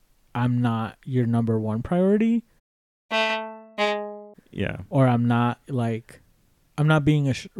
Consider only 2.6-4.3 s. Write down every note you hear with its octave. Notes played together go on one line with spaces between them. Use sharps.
A3
G#3